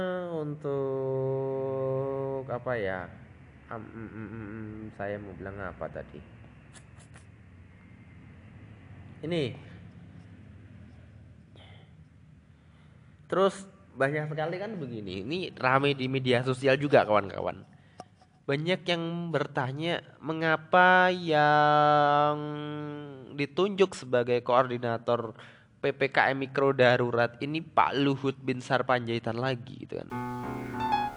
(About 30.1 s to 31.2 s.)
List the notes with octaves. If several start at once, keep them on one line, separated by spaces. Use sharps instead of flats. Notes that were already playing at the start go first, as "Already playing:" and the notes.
B2
C#2
B2
A5
G#5